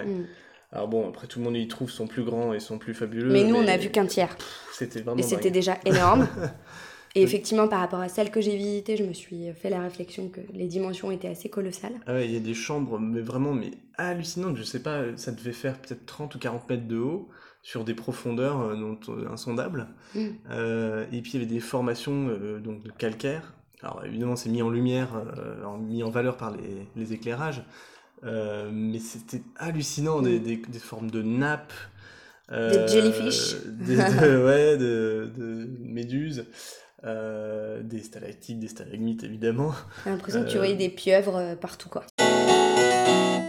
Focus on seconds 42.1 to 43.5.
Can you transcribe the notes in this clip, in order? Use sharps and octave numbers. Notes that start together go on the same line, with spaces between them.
E2 B2 A3 C#4 B4
E2 E3 A3 C#4 F#4
B2 B3 B4
F#4
B2 F#3 C#4 E4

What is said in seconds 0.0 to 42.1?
Mm. Alors, bon, après, tout le monde y trouve son plus grand et son plus fabuleux. Mais nous, on a vu qu'un tiers. C'était vraiment Et c'était déjà énorme. Et effectivement, par rapport à celle que j'ai visitée, je me suis fait la réflexion que les dimensions étaient assez colossales. Ah ouais, il y a des chambres, mais vraiment mais hallucinantes. Je sais pas, ça devait faire peut-être 30 ou 40 mètres de haut, sur des profondeurs euh, euh, insondables. Mm. Euh, et puis il y avait des formations euh, donc de calcaire. Alors évidemment, c'est mis en lumière, mis en valeur par les, les éclairages. Mais c'était hallucinant, des, Mm. des, des formes de nappes. Des jellyfish. des- de- ouais, de, de méduses. Euh, des stalactites, des stalagmites évidemment. J'ai l'impression que tu Euh, voyais des pieuvres euh, partout, quoi.